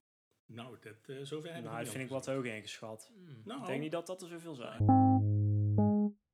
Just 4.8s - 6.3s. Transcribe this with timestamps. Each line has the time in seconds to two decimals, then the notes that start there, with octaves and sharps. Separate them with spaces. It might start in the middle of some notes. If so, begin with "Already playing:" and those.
Already playing: G#2
4.89 C4
5.78 G#3